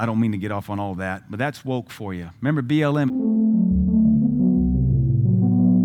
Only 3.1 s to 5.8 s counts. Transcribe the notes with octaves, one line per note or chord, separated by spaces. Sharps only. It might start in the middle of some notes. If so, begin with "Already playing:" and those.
Already playing: C4
A3
A3
F#3
D2
A3
D3
B3
F#3
C2
C3
A2
A2
F#3
B3
F#3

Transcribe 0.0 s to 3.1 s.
I don't mean to get off on all that, but that's woke for you. Remember, BLM